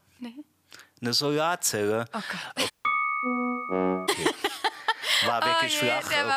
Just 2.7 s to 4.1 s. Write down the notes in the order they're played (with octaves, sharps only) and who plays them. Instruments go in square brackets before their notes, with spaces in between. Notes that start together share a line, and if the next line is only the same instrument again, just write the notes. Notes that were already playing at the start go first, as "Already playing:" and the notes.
[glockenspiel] D6 D#6 C#7
[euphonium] B3
F#2